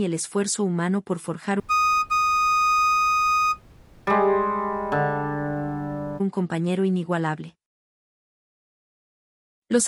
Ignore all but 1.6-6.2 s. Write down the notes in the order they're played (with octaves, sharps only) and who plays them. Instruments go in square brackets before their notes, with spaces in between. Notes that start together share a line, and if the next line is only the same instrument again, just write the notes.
[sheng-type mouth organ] D#6
D#6
[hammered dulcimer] G3 G#3
D3